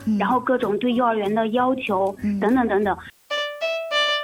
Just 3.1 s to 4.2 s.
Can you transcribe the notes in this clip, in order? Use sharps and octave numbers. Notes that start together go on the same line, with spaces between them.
D5
E5
D5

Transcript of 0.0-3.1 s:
然后各种对幼儿园的要求等等等等。